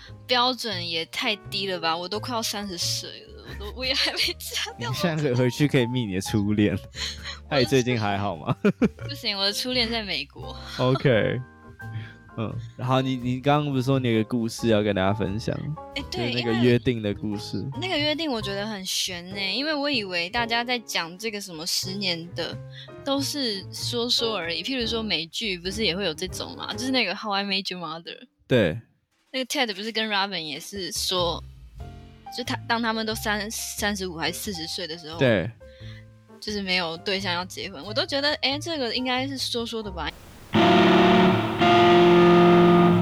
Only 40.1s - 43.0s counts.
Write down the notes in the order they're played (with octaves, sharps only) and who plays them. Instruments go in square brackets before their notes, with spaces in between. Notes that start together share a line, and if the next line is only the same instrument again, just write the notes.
[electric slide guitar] A2 F#3 E4 F4
A2 F3 F4